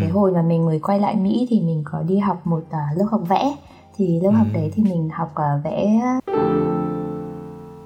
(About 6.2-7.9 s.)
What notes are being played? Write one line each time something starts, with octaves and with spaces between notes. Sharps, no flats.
G4
F2 D3 A3 A4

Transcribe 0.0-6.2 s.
cái hồi mà mình mới quay lại Mỹ thì mình có đi học một uh, lớp học vẽ thì lớp ừ. học đấy thì mình học uh, vẽ